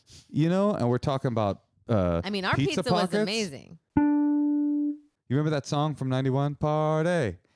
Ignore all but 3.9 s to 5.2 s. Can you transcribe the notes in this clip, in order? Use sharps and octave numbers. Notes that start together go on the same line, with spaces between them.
D4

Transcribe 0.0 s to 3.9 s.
You know, and we're talking about. Uh, I mean, our pizza, was pockets? amazing.